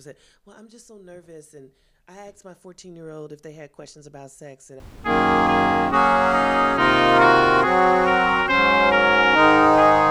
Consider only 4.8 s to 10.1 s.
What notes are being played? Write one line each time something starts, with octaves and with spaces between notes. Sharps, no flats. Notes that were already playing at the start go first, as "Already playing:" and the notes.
F#2 D#3 A#3 G#4
G#4
F#3 A#3 C#4 F#4 G#4
D#4
C3 D#3 A#3 D#4 F4 A#4
F#4
F#3 C4 F#4 G#4
A#4
G#2 F#3 C#4 C5
A#4
G#2 D#3 G#3 D#4
G#4